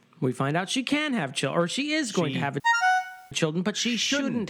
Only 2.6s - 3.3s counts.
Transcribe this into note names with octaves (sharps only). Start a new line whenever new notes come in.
A#5
F6
F#5